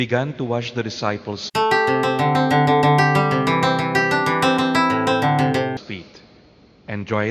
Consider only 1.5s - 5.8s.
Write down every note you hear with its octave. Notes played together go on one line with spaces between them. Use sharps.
A3
G4
C3
C4
D3
C4
D3
D3
D3
G4
G3
C3
E3
C4
E3
G4
D4
E3
C4
C4
E4
A2
C4
D3
C3
C3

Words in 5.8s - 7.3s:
feet and dry